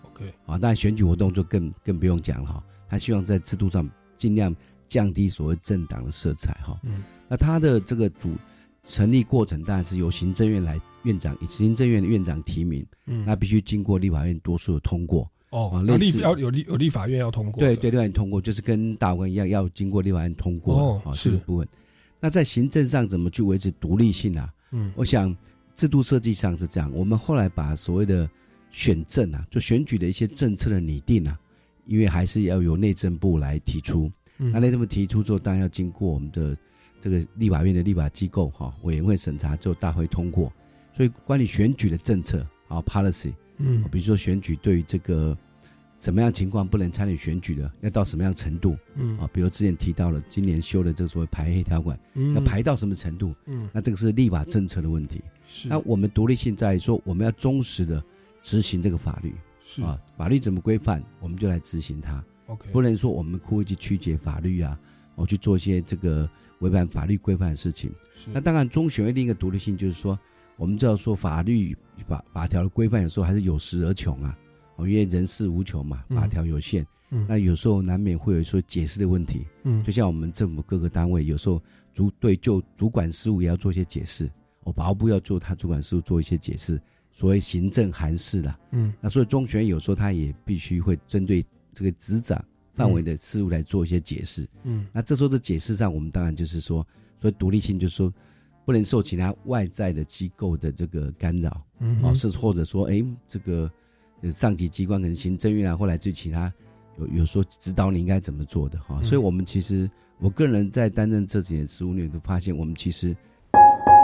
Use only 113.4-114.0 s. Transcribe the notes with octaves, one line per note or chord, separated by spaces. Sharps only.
G#5
G#5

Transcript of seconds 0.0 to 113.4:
OK，啊，但选举活动就更更不用讲了哈。他希望在制度上尽量降低所谓政党的色彩哈。嗯，那他的这个组成立过程当然是由行政院来院长，以行政院的院长提名。嗯，那必须经过立法院多数的通过。哦，立要有立有立法院要通过，对对，立法院通过就是跟大官一样，要经过立法院通过啊，这个部分。那在行政上怎么去维持独立性啊？嗯，我想制度设计上是这样。我们后来把所谓的选政啊，就选举的一些政策的拟定啊，因为还是要由内政部来提出。那内政部提出之后，当然要经过我们的这个立法院的立法机构哈委员会审查之后，大会通过。所以关于选举的政策啊，policy。嗯，比如说选举对于这个什么样情况不能参与选举的，要到什么样程度？嗯啊，比如之前提到了今年修的这个所谓排黑条款，嗯要排到什么程度？嗯，那这个是立法政策的问题。是，那我们独立性在于说，我们要忠实的执行这个法律。是啊，法律怎么规范，我们就来执行它。OK，不能说我们故意去曲解法律啊，我去做一些这个违反法律规范的事情。是，那当然，中选会另一个独立性就是说。我们知道说法律法法条的规范有时候还是有时而穷啊，哦，因为人事无穷嘛，法条有限，嗯，那有时候难免会有说解释的问题，嗯，就像我们政府各个单位有时候主对就主管事务也要做一些解释，哦，法务部要做他主管事务做一些解释，所谓行政函释啦，嗯，那所以中学有时候他也必须会针对这个执掌范围的事务来做一些解释，嗯，那这时候的解释上，我们当然就是说，所以独立性就是说。不能受其他外在的机构的这个干扰，嗯哦，是或者说，哎，这个上级机关可能行政院啊，或来自其他有有说指导你应该怎么做的哈。所以，我们其实我个人在担任这几年职务你，都发现我们其实，